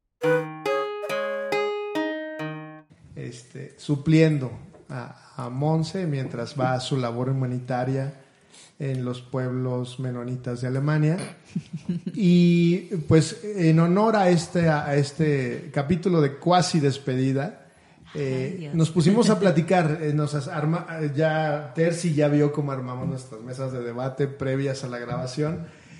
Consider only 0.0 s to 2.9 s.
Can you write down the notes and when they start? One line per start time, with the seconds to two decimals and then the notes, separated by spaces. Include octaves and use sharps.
0.22 D#3 B4
0.65 G#4 C#5
1.03 D#5
1.09 G#3 C#5
1.52 G#4
1.95 D#4
2.39 D#3